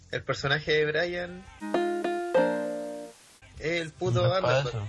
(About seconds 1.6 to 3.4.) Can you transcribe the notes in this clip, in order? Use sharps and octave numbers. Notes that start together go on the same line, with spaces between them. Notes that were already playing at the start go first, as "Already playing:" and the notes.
Already playing: G#3 D#4
F4
F4
F3 A#3 D4 C5